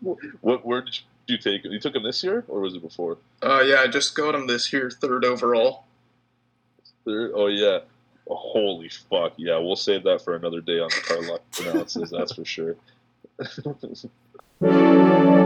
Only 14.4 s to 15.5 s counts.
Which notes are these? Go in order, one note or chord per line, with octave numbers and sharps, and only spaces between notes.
E3 F#3 C#4 A4 D5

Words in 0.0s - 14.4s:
What? Where did you take him? You took him this year, or was it before? Uh, yeah, I just got him this year, third overall. Third? Oh yeah. Oh, holy fuck! Yeah, we'll save that for another day on the car Carlutch pronounces. that's for sure.